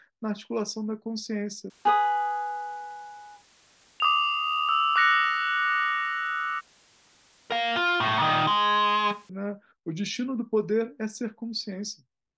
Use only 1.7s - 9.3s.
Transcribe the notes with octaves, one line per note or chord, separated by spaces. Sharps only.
G#4 B4 D#6
D6 D#6 F7
E6
D6 F#6 A#6 C#7
A#4 F5
F4
B1 A2
A#2 D#3
G#3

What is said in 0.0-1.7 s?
na articulação da consciência.